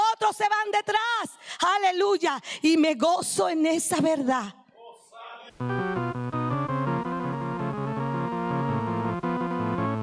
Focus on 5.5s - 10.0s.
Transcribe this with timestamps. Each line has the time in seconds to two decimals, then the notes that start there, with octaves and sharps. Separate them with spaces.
5.60 B2
5.69 G4
5.78 F#3
5.96 B2 F4
6.15 B2
6.33 B2 D#4
6.50 C#3 D4
6.68 C#3 C4
6.87 F3 A#3
7.05 F3 B3
7.12 C4
7.20 C#3 B3
7.32 A#3
7.41 F3
7.59 C#3 A3
7.73 C#3 G#3
7.87 A3
7.96 C#3 A#3
8.14 F3
8.32 F3
8.50 C#3
8.69 A2
8.87 F3
9.05 F3
9.23 F3 B3
9.41 F3
9.51 B3
9.59 A2
9.78 A2 C#4